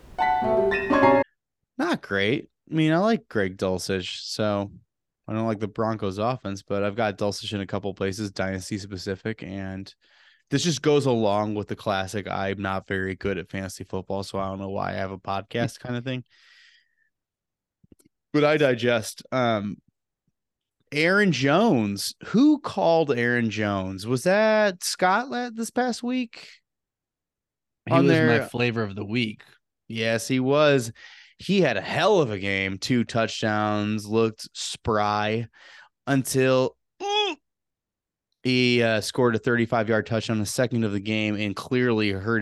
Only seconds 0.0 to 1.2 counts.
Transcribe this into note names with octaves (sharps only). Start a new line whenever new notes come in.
F#5 A5 B6
B2 A3
G3
A6 A#6 D#7 E7
C#4 D4 D#5 C6 C#6 G#6
C3 C#4 G#5 A#5 C7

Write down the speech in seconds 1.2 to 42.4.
Not great. I mean, I like Greg Dulcich, so I don't like the Broncos offense, but I've got Dulcich in a couple places, dynasty specific, and this just goes along with the classic I'm not very good at fantasy football, so I don't know why I have a podcast kind of thing. But I digest. Um Aaron Jones. Who called Aaron Jones? Was that Scott la- this past week? He On was their- my flavor of the week. Yes, he was. He had a hell of a game. Two touchdowns, looked spry until mm, he uh, scored a 35 yard touchdown the second of the game and clearly hurt